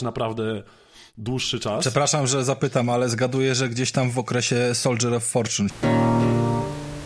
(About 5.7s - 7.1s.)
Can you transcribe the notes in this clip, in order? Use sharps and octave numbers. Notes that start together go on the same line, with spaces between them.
A#2 D#3 G3 A#3 C#4
D3 G3 A#3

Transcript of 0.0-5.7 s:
naprawdę dłuższy czas. Przepraszam, że zapytam, ale zgaduję, że gdzieś tam w okresie Soldier of Fortune